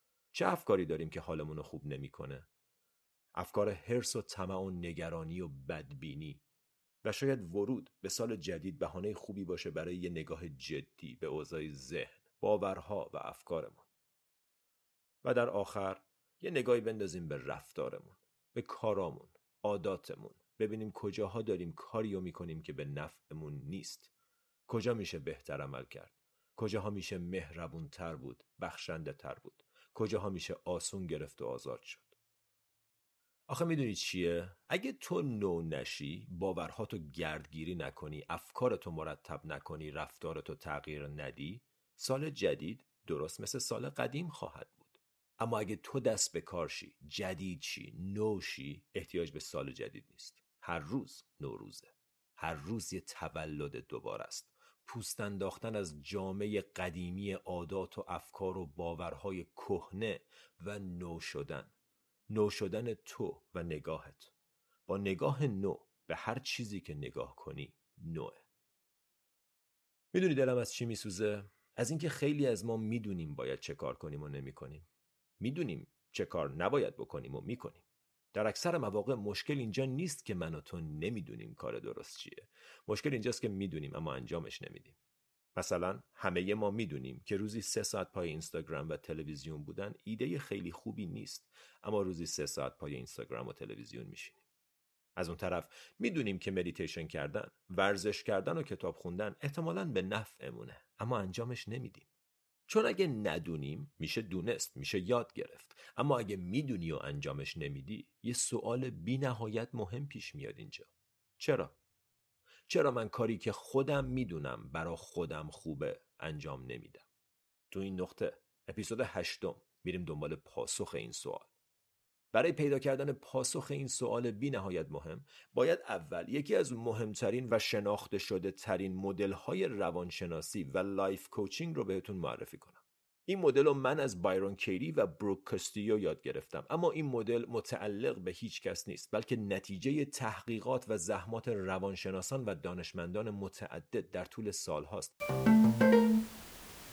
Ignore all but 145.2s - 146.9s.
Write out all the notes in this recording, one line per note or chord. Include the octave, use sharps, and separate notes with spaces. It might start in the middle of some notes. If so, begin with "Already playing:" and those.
Already playing: D5
C2
A3
A#2
A3 C5
A#4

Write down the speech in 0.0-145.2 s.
چه افکاری داریم که حالمون رو خوب نمی‌کنه؟ افکار حرس و طمع و نگرانی و بدبینی. و شاید ورود به سال جدید بهانه خوبی باشه برای یه نگاه جدی به اوضاع ذهن باورها و افکارمون. و در آخر یه نگاهی بندازیم به رفتارمون به کارامون عاداتمون. ببینیم کجاها داریم کاریو می‌کنیم که به نفعمون نیست. کجا میشه بهتر عمل کرد؟ کجاها میشه مهربون تر بود بخشنده تر بود؟ کجاها میشه آسون گرفت و آزاد شد. آخه می‌دونی چیه؟ اگه تو نو نشی باورهاتو گردگیری نکنی افکارتو مرتب نکنی رفتارتو تغییر ندی سال جدید درست مثل سال قدیم خواهد بود. اما اگه تو دست به کار شی جدید شی نو شی احتیاج به سال جدید نیست. هر روز نوروزه. هر روز یه تولد دوباره است. پوست انداختن از جامعه قدیمی عادات و افکار و باورهای کهنه و نو شدن. نو شدن تو و نگاهت. با نگاه نو به هر چیزی که نگاه کنی نوه. می‌دونی دلم از چی میسوزه؟ از اینکه خیلی از ما می‌دونیم باید چه کار کنیم و نمی‌کنیم. می‌دونیم چه کار نباید بکنیم و می‌کنیم. در اکثر مواقع مشکل اینجا نیست که من و تو نمی‌دونیم کار درست چیه. مشکل اینجاست که می‌دونیم اما انجامش نمیدیم. مثلا همه ما می‌دونیم که روزی سه ساعت پای اینستاگرام و تلویزیون بودن ایده خیلی خوبی نیست اما روزی سه ساعت پای اینستاگرام و تلویزیون میشینیم. از اون طرف می‌دونیم که مدیتیشن کردن ورزش کردن و کتاب خوندن احتمالا به نفعمونه اما انجامش نمیدیم. چون اگه ندونیم میشه دونست میشه یاد گرفت. اما اگه می‌دونی و انجامش نمیدی یه سوال بی نهایت مهم پیش میاد اینجا. چرا؟ چرا من کاری که خودم می‌دونم برا خودم خوبه انجام نمیدم؟ تو این نقطه اپیزود هشتم. میریم دنبال پاسخ این سوال. برای پیدا کردن پاسخ این سوال بی نهایت مهم باید اول یکی از مهمترین و شناخته شده ترین مدل های روانشناسی و life coaching رو بهتون معرفی کنم. این مدل رو من از بایرون کیری و بروک کاستیلو یاد گرفتم. اما این مدل متعلق به هیچ کس نیست بلکه نتیجه تحقیقات و زحمات روانشناسان و دانشمندان متعدد در طول سال هاست.